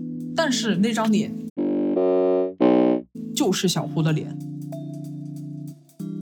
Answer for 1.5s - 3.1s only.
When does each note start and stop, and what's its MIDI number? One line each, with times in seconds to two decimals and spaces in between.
1.57 1.93 31
1.96 2.46 42
2.60 2.94 35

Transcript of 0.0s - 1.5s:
但是那张脸